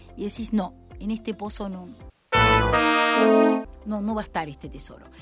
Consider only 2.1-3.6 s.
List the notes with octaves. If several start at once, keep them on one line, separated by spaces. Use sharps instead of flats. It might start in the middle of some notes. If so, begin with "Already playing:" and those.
A#1 A2 A4 B4
A#3 D#4 D#7
A3 C4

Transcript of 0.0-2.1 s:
y decís, no, en este pozo no,